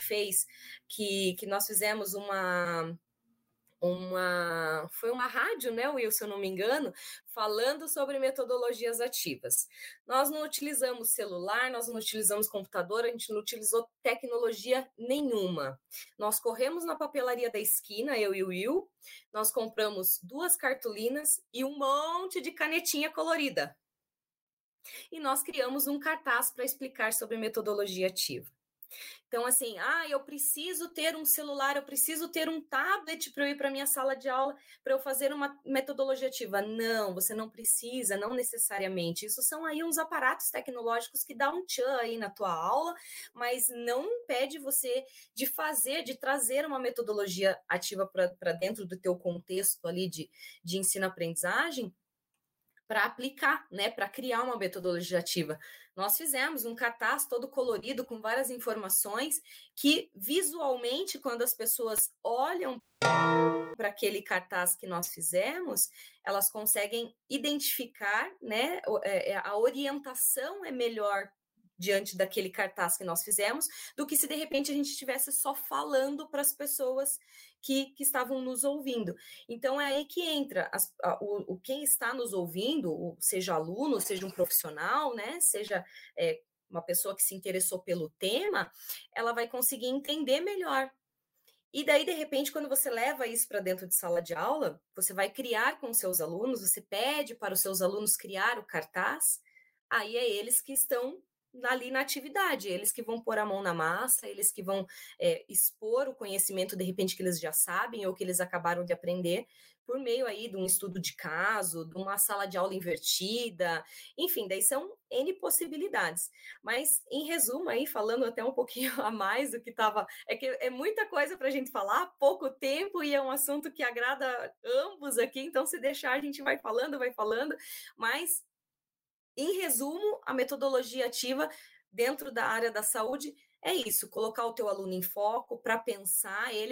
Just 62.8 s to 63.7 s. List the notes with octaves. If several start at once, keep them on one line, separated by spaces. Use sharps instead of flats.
E3 A#4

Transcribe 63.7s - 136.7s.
para aquele cartaz que nós fizemos, elas conseguem identificar, né, é, é, a orientação é melhor diante daquele cartaz que nós fizemos, do que se de repente a gente estivesse só falando para as pessoas que, que estavam nos ouvindo. Então é aí que entra as, a, o, o, quem está nos ouvindo, seja aluno, seja um profissional, né, seja é, uma pessoa que se interessou pelo tema, ela vai conseguir entender melhor. E daí, de repente, quando você leva isso para dentro de sala de aula, você vai criar com seus alunos, você pede para os seus alunos criar o cartaz, aí é eles que estão ali na atividade, eles que vão pôr a mão na massa, eles que vão é, expor o conhecimento de repente que eles já sabem ou que eles acabaram de aprender por meio aí de um estudo de caso, de uma sala de aula invertida, enfim, daí são N possibilidades. Mas, em resumo, aí, falando até um pouquinho a mais do que estava. É que é muita coisa para a gente falar, pouco tempo, e é um assunto que agrada ambos aqui, então, se deixar, a gente vai falando, vai falando, mas em resumo, a metodologia ativa dentro da área da saúde é isso, colocar o teu aluno em foco para pensar, ele